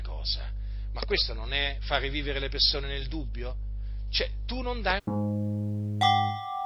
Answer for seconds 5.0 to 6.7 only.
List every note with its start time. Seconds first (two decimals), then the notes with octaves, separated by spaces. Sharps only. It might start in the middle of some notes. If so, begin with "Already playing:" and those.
5.07 G#2
6.01 F#5 G5 D6